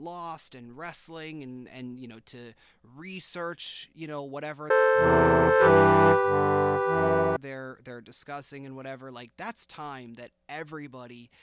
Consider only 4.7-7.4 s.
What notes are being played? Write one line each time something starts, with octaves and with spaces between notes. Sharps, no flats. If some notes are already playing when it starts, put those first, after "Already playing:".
Already playing: A4 C5
E2 C3 E3
G2 E3 G4 B4
G2 D3
F#2 E3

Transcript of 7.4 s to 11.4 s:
they're they're discussing and whatever. Like that's time that everybody